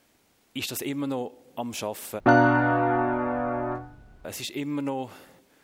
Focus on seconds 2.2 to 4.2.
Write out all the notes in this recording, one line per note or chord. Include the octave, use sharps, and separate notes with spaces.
B2 D4 F5 A#5 F#6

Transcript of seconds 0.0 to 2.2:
ist das immer noch am Schaffen.